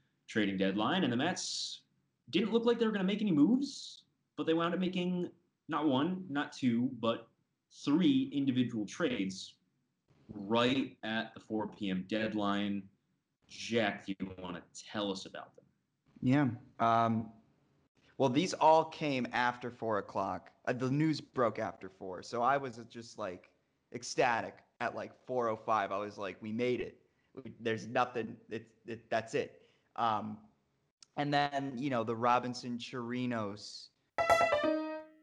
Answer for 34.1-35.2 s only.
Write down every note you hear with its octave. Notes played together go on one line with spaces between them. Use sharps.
E5
E5
E5
D5
D#4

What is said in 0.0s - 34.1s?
trading deadline. And the Mets didn't look like they were going to make any moves, but they wound up making not one, not two, but three individual trades right at the 4 p.m. deadline. Jack, do you want to tell us about them? Yeah. Um, well, these all came after four o'clock. Uh, the news broke after four, so I was just like ecstatic at like 4:05. I was like, "We made it. There's nothing. It's it, that's it." Um, and then you know the Robinson Chirinos